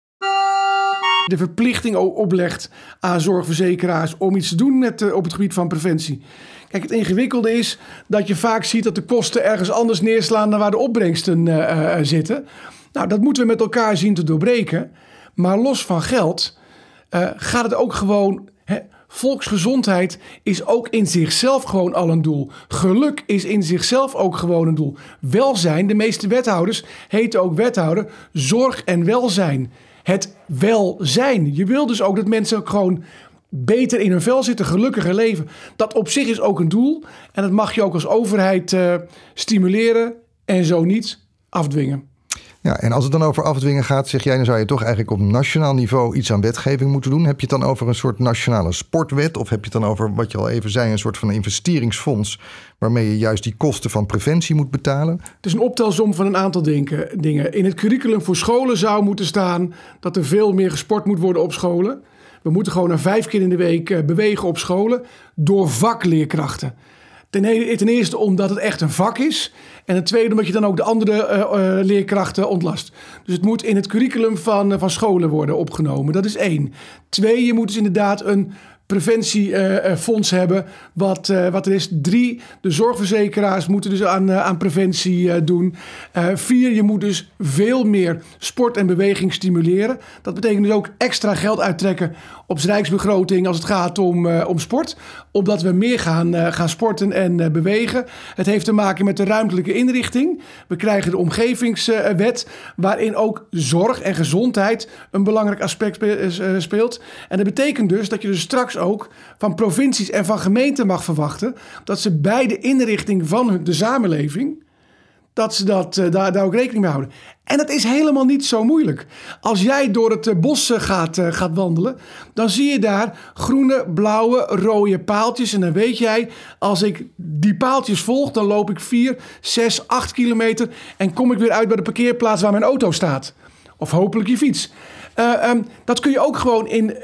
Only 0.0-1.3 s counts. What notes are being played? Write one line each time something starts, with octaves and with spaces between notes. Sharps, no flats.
G4 F6
A#5 C#6